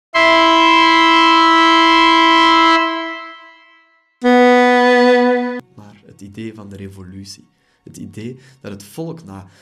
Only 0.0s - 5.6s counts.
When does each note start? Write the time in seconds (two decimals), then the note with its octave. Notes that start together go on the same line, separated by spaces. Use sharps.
0.14 E4 E5 C6
4.24 B3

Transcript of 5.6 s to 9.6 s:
maar het idee van de revolutie. Het idee dat het volk na